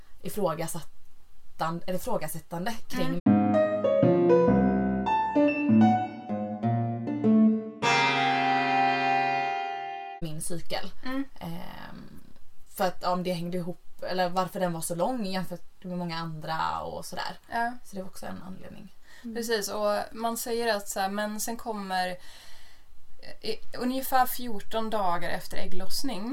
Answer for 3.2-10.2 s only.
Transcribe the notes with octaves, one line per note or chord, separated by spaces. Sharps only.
G#2
D#5
C#5
F3
B4
C2
A5
D4
E7
A2
F#5
G#2
A#2
D4
A3
C#3 A#3 C4 F4 G4